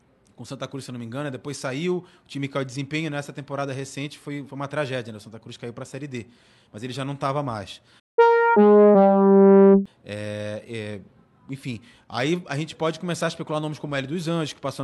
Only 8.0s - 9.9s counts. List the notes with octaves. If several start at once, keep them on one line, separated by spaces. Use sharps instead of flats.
A#4
G#3
G3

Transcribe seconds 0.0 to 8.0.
com o Santa Cruz, se eu não me engano, depois saiu, o time caiu de desempenho nessa temporada recente, foi, foi uma tragédia, né? O Santa Cruz caiu para a Série D, mas ele já não estava mais.